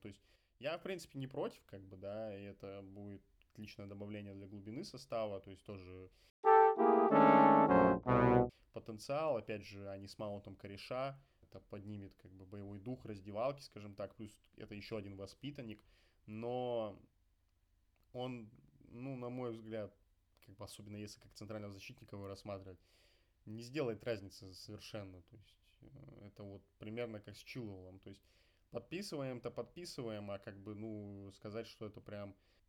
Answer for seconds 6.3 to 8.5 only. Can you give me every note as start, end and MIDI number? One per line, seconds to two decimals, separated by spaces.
6.44 6.70 67
6.44 6.70 69
6.77 7.09 57
6.77 7.09 58
6.77 7.09 64
6.77 7.09 67
6.77 7.09 68
7.09 7.66 51
7.09 7.66 56
7.09 7.66 57
7.09 7.66 61
7.09 7.66 62
7.09 7.66 69
7.68 7.93 34
7.68 7.93 42
7.68 7.93 54
7.68 7.93 57
7.68 7.93 61
7.68 7.93 72
8.06 8.40 36
8.06 8.40 47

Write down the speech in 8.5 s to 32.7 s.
потенциал, опять же, они с маунтом кореша, это поднимет как бы боевой дух раздевалки, скажем так, плюс это еще один воспитанник, но он, ну, на мой взгляд, как бы особенно если как центрального защитника его рассматривать, не сделает разницы совершенно, то есть э, это вот примерно как с Чилуэллом, то есть подписываем-то подписываем, а как бы, ну, сказать, что это прям